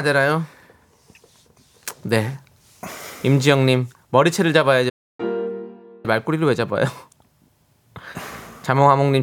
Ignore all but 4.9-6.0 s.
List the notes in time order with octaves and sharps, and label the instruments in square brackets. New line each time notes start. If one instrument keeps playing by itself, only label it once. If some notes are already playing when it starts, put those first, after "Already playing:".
[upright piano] G3 A#3 F4 A#4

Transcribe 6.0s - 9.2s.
말꼬리를 왜 잡아요? 자몽하몽님